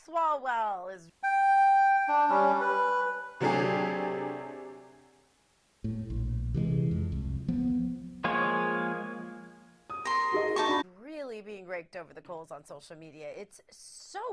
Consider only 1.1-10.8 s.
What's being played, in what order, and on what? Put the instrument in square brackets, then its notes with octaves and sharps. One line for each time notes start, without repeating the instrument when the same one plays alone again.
[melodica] G5
D4
G3 C#4
B4
[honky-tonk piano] C3 F#3 A3 D4 G4 G#4
[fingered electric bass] A2
A#1
C3 E3 G3 G#3
F2
C2
F3 B3
[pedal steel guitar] F3 G#3 A#3 G#4 C#5
[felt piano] D#6
[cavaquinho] A#4 C6
[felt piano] F#4 G#4 D#5
[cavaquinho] D#4 A5 C#6
[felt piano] D4 F#4 B5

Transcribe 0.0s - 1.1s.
Swalwell is